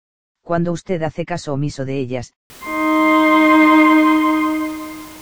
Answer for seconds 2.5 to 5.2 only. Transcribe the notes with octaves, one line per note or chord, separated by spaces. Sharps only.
D#4 C6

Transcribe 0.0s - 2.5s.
Cuando usted hace caso omiso de ellas,